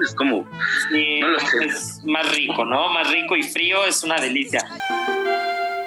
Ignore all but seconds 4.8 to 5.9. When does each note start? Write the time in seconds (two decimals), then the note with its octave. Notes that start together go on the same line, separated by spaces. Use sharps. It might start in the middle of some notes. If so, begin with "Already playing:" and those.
Already playing: G5
4.90 F4
5.08 G4
5.25 F5